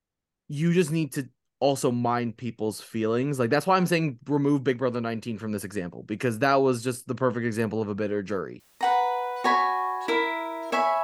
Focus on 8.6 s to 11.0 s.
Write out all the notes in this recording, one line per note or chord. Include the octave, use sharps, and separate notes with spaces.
B4 F#5 A#5
F#4 C#5 G#5 B5
E4 A#4 E5
C#5 E5 G#5 B5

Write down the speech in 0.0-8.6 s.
you just need to also mind people's feelings. Like that's why I'm saying remove Big Brother 19 from this example because that was just the perfect example of a bitter jury,